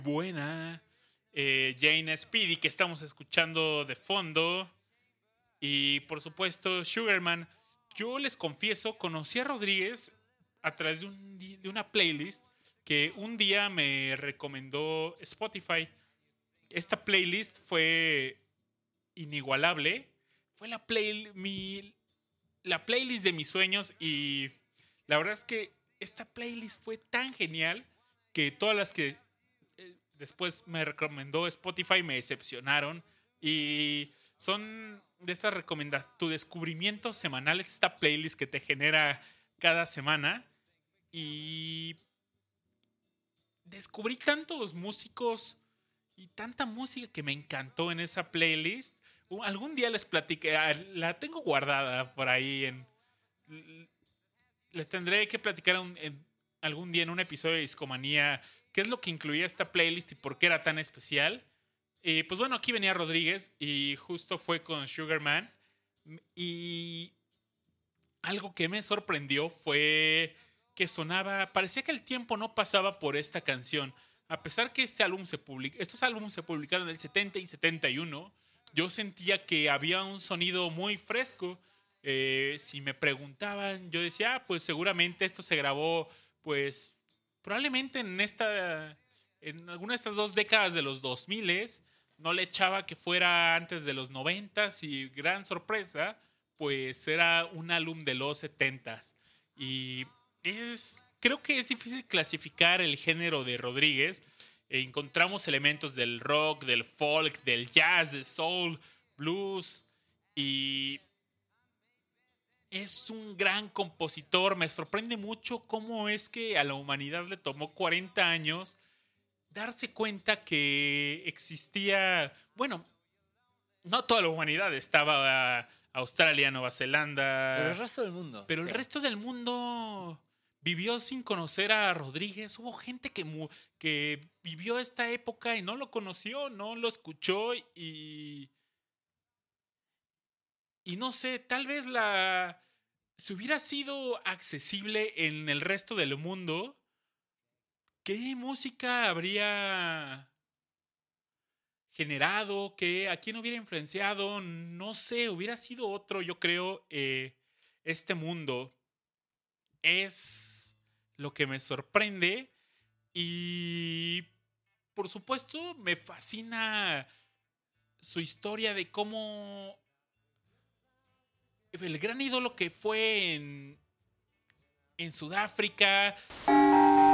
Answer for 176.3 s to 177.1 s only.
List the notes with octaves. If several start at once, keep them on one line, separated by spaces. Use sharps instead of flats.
D4 G4 F5 G#5
G5 A#5
G5 A#5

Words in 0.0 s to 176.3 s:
buena. eh, Jane Speedy, que estamos escuchando de fondo. Y por supuesto, Sugarman. Yo les confieso, conocí a Rodríguez a través de, una playlist que un día me recomendó Spotify. Esta playlist fue inigualable. Fue la, la playlist de mis sueños y la verdad es que esta playlist fue tan genial que todas las que eh, después me recomendó Spotify me decepcionaron y son de estas recomendaciones, tu descubrimiento semanal es esta playlist que te genera cada semana y descubrí tantos músicos y tanta música que me encantó en esa playlist. Algún día les platiqué, ah, la tengo guardada por ahí en... Les tendré que platicar algún día en un episodio de Discomanía qué es lo que incluía esta playlist y por qué era tan especial. Eh, pues bueno, aquí venía Rodríguez y justo fue con Sugarman. Y algo que me sorprendió fue que sonaba, parecía que el tiempo no pasaba por esta canción. A pesar que este álbum se publicó, estos álbumes se publicaron en el 70 y 71, yo sentía que había un sonido muy fresco. Eh, si me preguntaban, yo decía, ah, pues seguramente esto se grabó, pues probablemente en esta, en alguna de estas dos décadas de los 2000 no le echaba que fuera antes de los 90 y gran sorpresa, pues era un álbum de los 70s. Y es, creo que es difícil clasificar el género de Rodríguez. E encontramos elementos del rock, del folk, del jazz, del soul, blues y es un gran compositor. Me sorprende mucho cómo es que a la humanidad le tomó 40 años darse cuenta que existía, bueno, no toda la humanidad estaba Australia, Nueva Zelanda, Pero el resto del mundo. pero el resto del mundo vivió sin conocer a Rodríguez. Hubo gente que, que vivió esta época y no lo conoció, no lo escuchó y... Y no sé, tal vez la... Si hubiera sido accesible en el resto del mundo, ¿qué música habría generado? ¿Qué, ¿A quién hubiera influenciado? No sé, hubiera sido otro, yo creo, eh, este mundo. Es lo que me sorprende y, por supuesto, me fascina su historia de cómo el gran ídolo que fue en, en Sudáfrica,